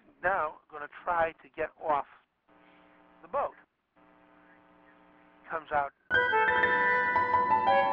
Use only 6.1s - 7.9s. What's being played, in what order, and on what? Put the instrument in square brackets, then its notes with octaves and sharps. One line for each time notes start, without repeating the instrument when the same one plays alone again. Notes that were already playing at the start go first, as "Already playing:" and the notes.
[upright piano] F#6
[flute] B4 [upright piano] G6
[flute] A4
[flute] B4 [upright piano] A6
[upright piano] G6
A6
B5
B5
A5
[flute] C#5 [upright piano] G5